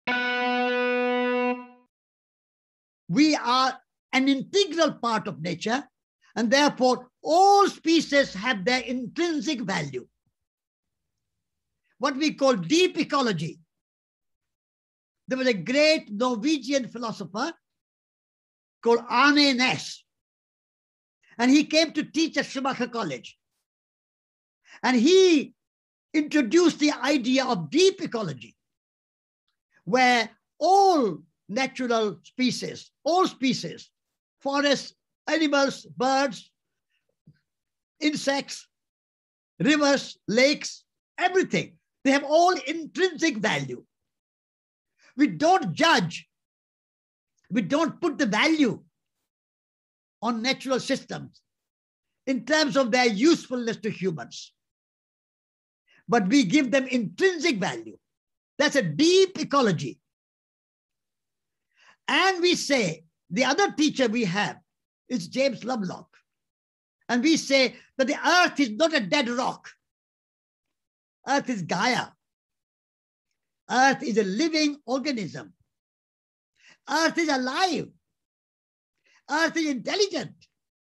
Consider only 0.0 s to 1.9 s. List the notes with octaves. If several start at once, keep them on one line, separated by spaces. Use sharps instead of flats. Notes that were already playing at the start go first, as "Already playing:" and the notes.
B3 F#5